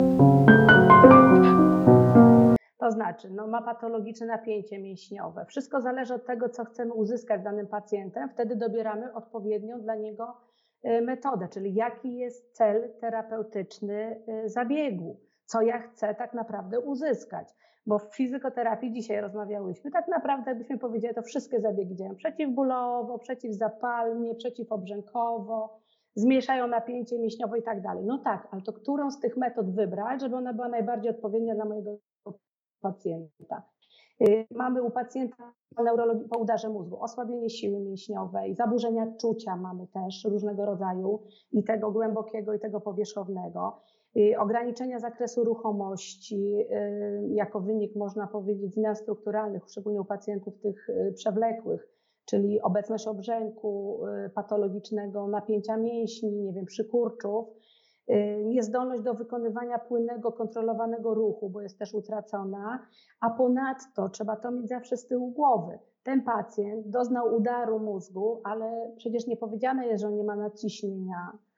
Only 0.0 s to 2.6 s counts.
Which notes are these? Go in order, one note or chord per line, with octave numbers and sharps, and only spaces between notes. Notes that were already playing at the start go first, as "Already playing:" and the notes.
Already playing: F#3 C4
C#3
A3 G6
F#6
F#3
C6
C4
D6
F#3
D#4
B2
A#3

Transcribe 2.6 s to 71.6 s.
To znaczy, no, ma patologiczne napięcie mięśniowe. Wszystko zależy od tego, co chcemy uzyskać z danym pacjentem. Wtedy dobieramy odpowiednią dla niego y, metodę, czyli jaki jest cel terapeutyczny y, zabiegu co ja chcę tak naprawdę uzyskać. Bo w fizykoterapii dzisiaj rozmawiałyśmy, tak naprawdę, jakbyśmy powiedzieli, to wszystkie zabiegi działają przeciwbólowo, przeciwzapalnie, przeciwobrzękowo, zmniejszają napięcie mięśniowe i tak dalej. No tak, ale to którą z tych metod wybrać, żeby ona była najbardziej odpowiednia dla mojego pacjenta? Y, mamy u pacjenta neurologii po udarze mózgu osłabienie siły mięśniowej, zaburzenia czucia mamy też różnego rodzaju i tego głębokiego i tego powierzchownego. Y, ograniczenia zakresu ruchomości y, jako wynik, można powiedzieć, zmian strukturalnych, szczególnie u pacjentów tych y, przewlekłych, czyli obecność obrzęku, patologicznego napięcia mięśni, nie wiem, przykurczów, niezdolność do wykonywania płynnego, kontrolowanego ruchu, bo jest też utracona, a ponadto trzeba to mieć zawsze z tyłu głowy. Ten pacjent doznał udaru mózgu, ale przecież nie powiedziane jest, że on nie ma nadciśnienia,